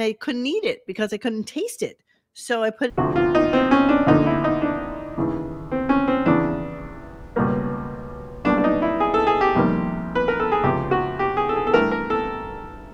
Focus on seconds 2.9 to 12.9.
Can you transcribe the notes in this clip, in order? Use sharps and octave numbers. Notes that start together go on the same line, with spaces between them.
D2 C3 F3 F#4
F4
D#4
C4
C#4
D4
D2 D3 F3 A#3 D#4
E4
D#4
D4
D#2 C#3 E3
C4
C#4
C4
E2 C#3 E3 D4
C#2 B2 G3 A#3
B1 B2 G3 A#3 D4
D4
D#4
E4
G#4
A4
G#4
G4
F2 C3 D#3 G3 A#3
B4
A#4
A4
G#4
C#2 C3 F3 G4
F#4
G4
G#4
A4
G#4
A4
G2 E3 A3 A#4
A#4
A4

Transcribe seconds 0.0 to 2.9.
I couldn't eat it because I couldn't taste it. So I put